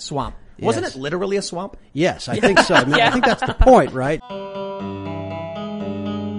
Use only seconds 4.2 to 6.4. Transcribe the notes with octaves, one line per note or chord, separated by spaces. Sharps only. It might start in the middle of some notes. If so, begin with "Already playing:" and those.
Already playing: B3
G3
G3
G2
E3
E3
G#3
G2
G#3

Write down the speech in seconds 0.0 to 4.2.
Swamp. Wasn't it literally a swamp? Yes, I think so. I, mean, I think that's the point, right?